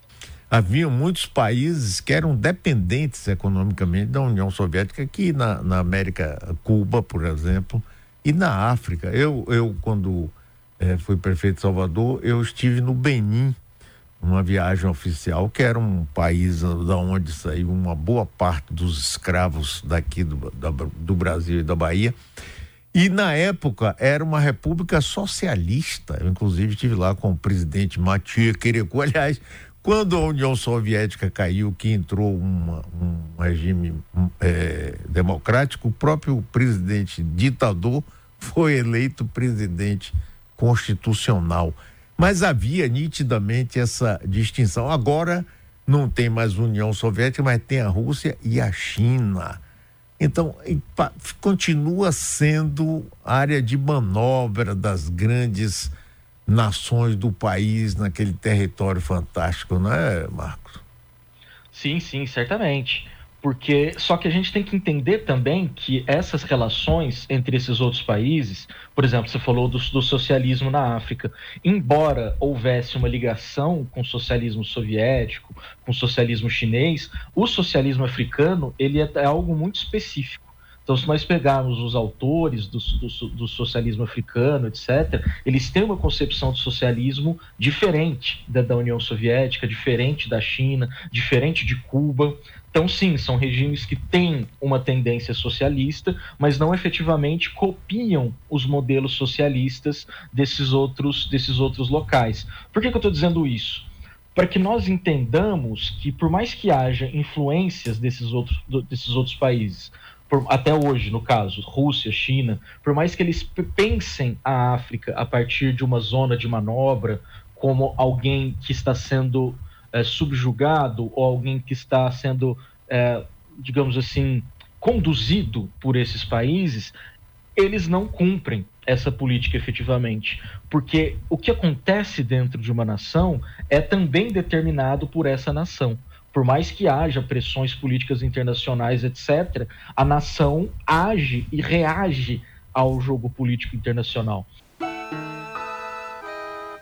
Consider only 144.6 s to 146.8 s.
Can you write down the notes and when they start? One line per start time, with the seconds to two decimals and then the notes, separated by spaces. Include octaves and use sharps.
144.80 A3 E4 F#5 E6
145.12 D#3
145.55 B4 E5 A5 D#6
146.22 E4 G#4 D#5 G5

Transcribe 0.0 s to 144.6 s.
havia muitos países que eram dependentes economicamente da União Soviética, aqui na, na América, Cuba, por exemplo, e na África. Eu, eu quando é, fui prefeito de Salvador, eu estive no Benin, uma viagem oficial, que era um país da onde saiu uma boa parte dos escravos daqui do, da, do Brasil e da Bahia. E na época era uma república socialista. Eu, inclusive, estive lá com o presidente Mathieu Quereco. Aliás, quando a União Soviética caiu, que entrou uma, um regime é, democrático, o próprio presidente ditador foi eleito presidente constitucional. Mas havia nitidamente essa distinção. Agora não tem mais União Soviética, mas tem a Rússia e a China. Então, continua sendo área de manobra das grandes nações do país naquele território fantástico, não é, Marcos? Sim, sim, certamente. Porque só que a gente tem que entender também que essas relações entre esses outros países, por exemplo, você falou do, do socialismo na África, embora houvesse uma ligação com o socialismo soviético, com o socialismo chinês, o socialismo africano ele é, é algo muito específico. Então, se nós pegarmos os autores do, do, do, socialismo africano, etc., eles têm uma concepção de socialismo diferente da, da União Soviética, diferente da China, diferente de Cuba. Então, sim, são regimes que têm uma tendência socialista, mas não efetivamente copiam os modelos socialistas desses outros, desses outros locais. Por que, que eu estou dizendo isso? Para que nós entendamos que, por mais que haja influências desses outros, desses outros países, por, até hoje, no caso, Rússia, China, por mais que eles pensem a África a partir de uma zona de manobra, como alguém que está sendo é, subjugado ou alguém que está sendo, é, digamos assim, conduzido por esses países, eles não cumprem essa política efetivamente. Porque o que acontece dentro de uma nação é também determinado por essa nação por mais que haja pressões políticas internacionais, etc., a nação age e reage ao jogo político internacional.